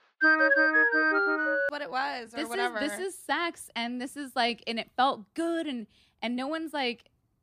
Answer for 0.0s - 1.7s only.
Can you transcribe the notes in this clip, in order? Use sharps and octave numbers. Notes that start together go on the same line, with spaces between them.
D#4 G6
C#5 G6
G#6
D#4 G6
A#4 G#6
D#4 G6
G4 F6
D#4
F#6
C#5